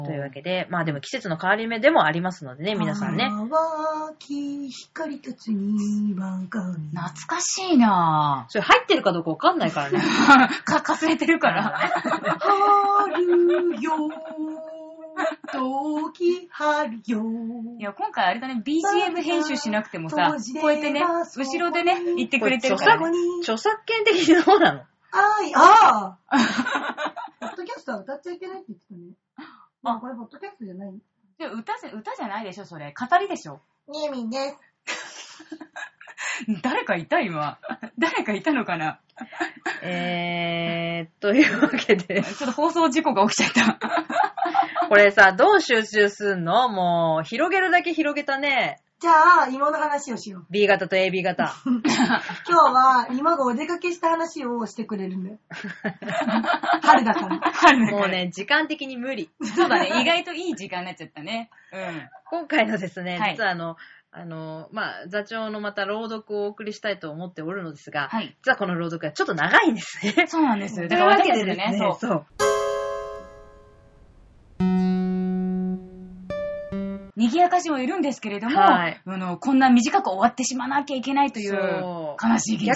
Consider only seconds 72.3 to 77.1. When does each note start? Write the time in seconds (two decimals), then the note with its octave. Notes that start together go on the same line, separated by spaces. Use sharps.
72.40 G#4 C5 C#5 E5
74.60 F#3
76.30 D5
76.72 G3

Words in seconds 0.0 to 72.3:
というわけで、まあでも季節の変わり目でもありますのでね、皆さんね。光たちにわかる。懐かしいなそれ入ってるかどうかわかんないからね。ぁ。か、かすれてるから。春よ、時春よ。いや、今回あれだね、BGM 編集しなくてもさ、こうやってね、後ろでね、言ってくれてるから、こね。著作権的にどうなのあい、ああは歌っちゃいけないって言ってたね。あ、これポッドキャストじゃないで歌じゃ、歌じゃないでしょ、それ。語りでしょ。ねみんです。誰かいた今。誰かいたのかなえー、というわけで、ちょっと放送事故が起きちゃった。これさ、どう集中すんの？もう、広げるだけ広げたね。じゃあ、芋の話をしよう。B 型と AB 型。今日は芋がお出かけした話をしてくれるんだよ。春だから。春だからもうね、時間的に無理。そうだね。意外といい時間になっちゃったね。うん。今回のですね、はい実はあの、あの、まあ、座長のまた朗読をお送りしたいと思っておるのですが、はい。実はこの朗読はちょっと長いんですね。そうなんですよ。というわけで私たちですね、そう。そう。